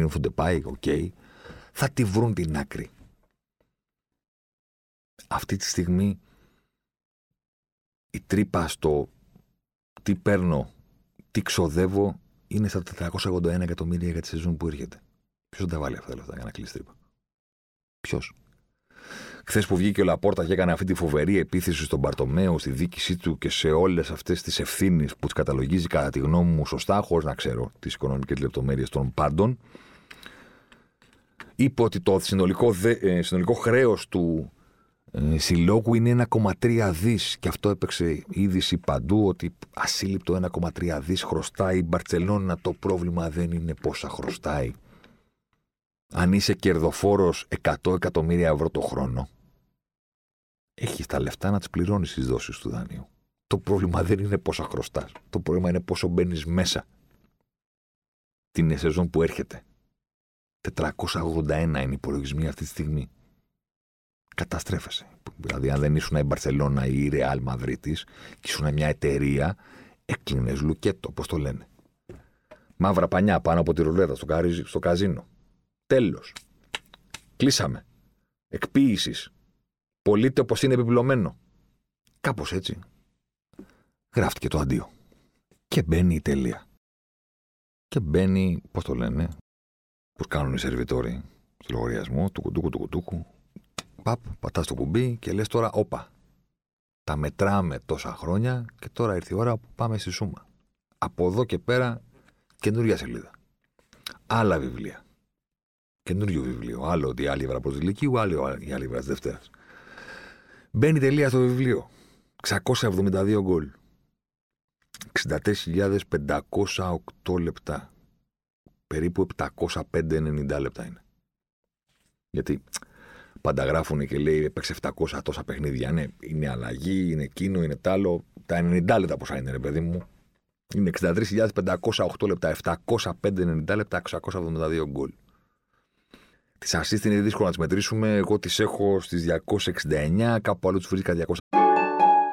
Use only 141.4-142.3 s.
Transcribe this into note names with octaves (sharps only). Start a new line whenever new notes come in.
D4 F#4 A4 G#5
A5
G#5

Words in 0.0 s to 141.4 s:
Είναι πάει, OK. Okay. Θα τη βρουν την άκρη. Αυτή τη στιγμή η τρύπα στο τι παίρνω, τι ξοδεύω είναι στα 481 εκατομμύρια για τη σεζόν που έρχεται. Ποιος θα τα βάλει αυτά τα λεφτά για να κλείσει τρύπα; Ποιος; Χθες που βγήκε ο Λαπόρτα και έκανε αυτή τη φοβερή επίθεση στον Παρτομέο, στη δίκησή του και σε όλες αυτές τις ευθύνες που τις καταλογίζει κατά τη γνώμη μου σωστά, χωρίς να ξέρω τις οικονομικές λεπτομέρειες των πάντων, είπε ότι το συνολικό, ε, συνολικό χρέος του ε, συλλόγου είναι 1,3 δις. Και αυτό έπαιξε είδηση παντού ότι ασύλληπτο 1,3 δις χρωστάει η Μπαρσελόνα. Το πρόβλημα δεν είναι πόσα χρωστάει. Αν είσαι κερδοφόρος 100 εκατομμύρια ευρώ το χρόνο, έχεις τα λεφτά να τις πληρώνεις τις δόσεις του δανείου. Το πρόβλημα δεν είναι πόσα χρωστάς. Το πρόβλημα είναι πόσο μπαίνεις μέσα. Την σεζόν που έρχεται. 481 είναι οι υπολογισμοί αυτή τη στιγμή. Καταστρέφεσαι. Δηλαδή, αν δεν ήσουν η Μπαρσελόνα ή η Ρεάλ Μαδρίτη και ήσουν μια εταιρεία, έκλεινες λουκέτο, όπως το λένε. Μαύρα πανιά πάνω από τη ρουλέτα στο, στο καζίνο. Τέλος. Κλείσαμε. Εκποίησης. Πολύτε όπως είναι επιπλωμένο. Κάπως έτσι. Γράφτηκε το αντίο. Και μπαίνει η τελεία. Και μπαίνει, πώς το λένε, πώ κάνουν οι σερβιτόροι στο λογαριασμό, του κουτούκου, του κουτούκου. Παπ, πατάς το κουμπί και λες τώρα, όπα. Τα μετράμε τόσα χρόνια και τώρα ήρθε η ώρα που πάμε στη σούμα. Από εδώ και πέρα καινούργια σελίδα. Άλλα βιβλία. Καινούριο βιβλίο. Άλλο η άλλη βραδιά Λυκείου, άλλο η άλλη βραδιά Δευτέρας. Μπαίνει τελεία στο βιβλίο. 672 γκολ. 63.508 λεπτά. Περίπου 705-90 λεπτά είναι. Γιατί πάντα γράφουν και λέει έπαιξε 700 τόσα παιχνίδια. Ναι, είναι αλλαγή, είναι εκείνο, είναι τ' άλλο. Τα 90 λεπτά πόσα είναι, ρε παιδί μου. Είναι 63.508 λεπτά, 705-90 λεπτά, 672 γκολ. Τις assist είναι δύσκολο να τις μετρήσουμε. Εγώ τις έχω στις 269, κάπου αλλού του βρήκα